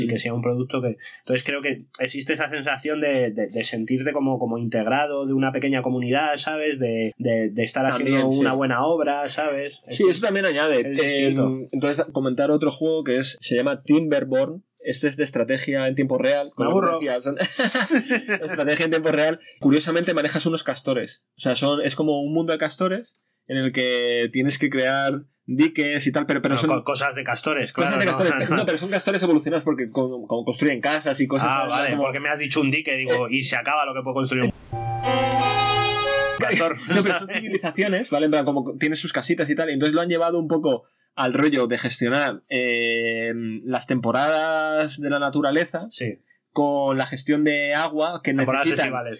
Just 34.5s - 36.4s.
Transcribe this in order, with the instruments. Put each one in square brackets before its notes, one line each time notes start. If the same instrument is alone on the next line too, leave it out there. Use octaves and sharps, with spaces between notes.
[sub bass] A#2 [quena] G5
[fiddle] B3 C4
G#4 D#6
[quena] C#5